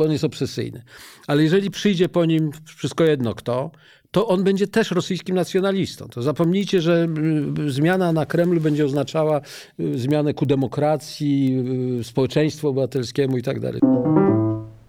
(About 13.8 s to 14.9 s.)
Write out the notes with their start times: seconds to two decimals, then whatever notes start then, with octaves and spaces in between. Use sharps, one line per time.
13.82 C3
13.94 B2
14.05 D#3
14.16 G3
14.28 A2